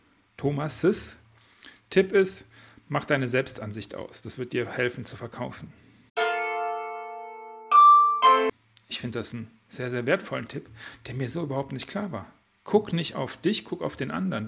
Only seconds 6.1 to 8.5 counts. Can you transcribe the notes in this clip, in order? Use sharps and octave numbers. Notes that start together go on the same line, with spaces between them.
A#3 F4 A4 F5
D6
A3 C4 F4 A4 C6